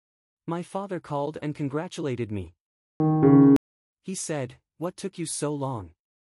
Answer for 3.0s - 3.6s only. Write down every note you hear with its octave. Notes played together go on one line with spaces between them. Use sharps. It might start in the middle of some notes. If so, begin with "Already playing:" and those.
Already playing: D#3
C#3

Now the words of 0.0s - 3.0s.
My father called and congratulated me.